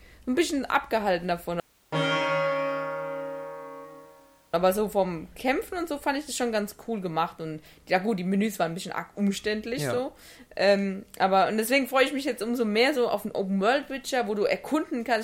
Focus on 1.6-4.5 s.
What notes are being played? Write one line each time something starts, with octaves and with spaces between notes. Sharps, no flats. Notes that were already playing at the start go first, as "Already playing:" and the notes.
D#3 C#4